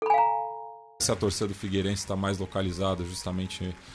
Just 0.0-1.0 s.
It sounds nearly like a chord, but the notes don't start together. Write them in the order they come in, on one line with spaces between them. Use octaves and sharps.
A4 B5 G#5 F5 A#5